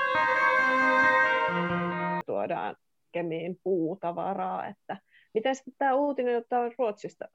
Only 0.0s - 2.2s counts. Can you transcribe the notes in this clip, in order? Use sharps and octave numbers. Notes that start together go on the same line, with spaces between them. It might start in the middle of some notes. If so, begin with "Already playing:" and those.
Already playing: C5 C#5
D#4
C#5
C4
D#4
D#4
A#4
F3
F3
D#4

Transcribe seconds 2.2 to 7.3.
tuodaan Kemiin puutavaraa. Että miten sitten tämä uutinen ottaa Ruotsista,